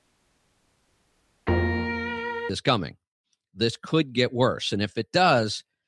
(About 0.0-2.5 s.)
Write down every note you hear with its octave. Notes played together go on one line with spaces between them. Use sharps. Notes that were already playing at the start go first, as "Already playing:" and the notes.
F2 A#3 F4 A#4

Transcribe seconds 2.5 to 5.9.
is coming. This could get worse. And if it does,